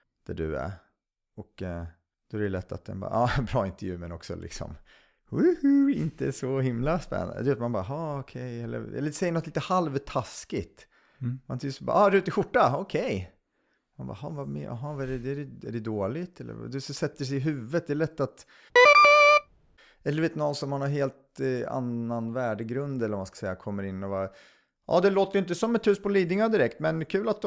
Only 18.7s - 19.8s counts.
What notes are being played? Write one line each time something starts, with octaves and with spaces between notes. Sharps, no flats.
B4
D5
D6
D5